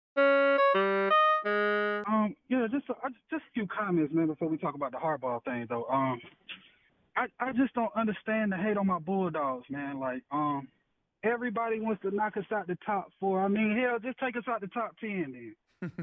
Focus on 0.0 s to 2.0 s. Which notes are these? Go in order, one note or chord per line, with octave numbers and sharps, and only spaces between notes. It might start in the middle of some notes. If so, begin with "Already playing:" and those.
C#4
C#5
G3
D#5
G#3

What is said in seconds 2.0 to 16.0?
Um, yeah, just just a few comments, man, before we talk about the Harbaugh thing, though. Um, I I just don't understand the hate on my Bulldogs, man. Like, um, everybody wants to knock us out the top four. I mean, hell, just take us out the top ten, then.